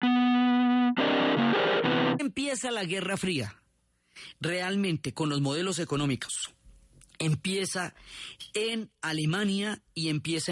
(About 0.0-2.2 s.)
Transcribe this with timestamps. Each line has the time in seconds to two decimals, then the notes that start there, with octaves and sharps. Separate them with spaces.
0.03 B3
0.98 C4 D4 G4 A#4 D5 D#5
1.37 C#3 A#3
1.53 G4 G#4 A#4 C5 D5
1.84 C3 E3 B3